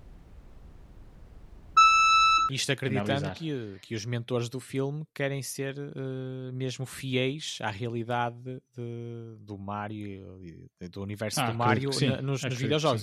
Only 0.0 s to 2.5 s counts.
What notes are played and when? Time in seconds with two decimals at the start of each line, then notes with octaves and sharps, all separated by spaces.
1.77 E6